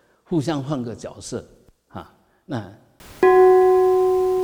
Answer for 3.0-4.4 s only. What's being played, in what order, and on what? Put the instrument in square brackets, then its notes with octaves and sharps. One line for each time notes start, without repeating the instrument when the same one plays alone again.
[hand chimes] F#4